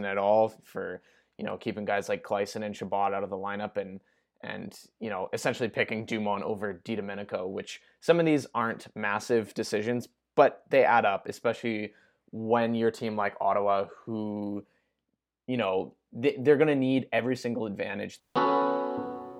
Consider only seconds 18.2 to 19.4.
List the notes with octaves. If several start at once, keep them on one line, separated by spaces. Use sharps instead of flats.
B3 C#4 F#4 A4 B4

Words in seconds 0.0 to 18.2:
at all for you know keeping guys like Claesson and Chabot out of the lineup and and you know essentially picking Dumont over DiDomenico, which some of these aren't massive decisions, but they add up, especially when you're team like Ottawa, who you know they, are going to need every single advantage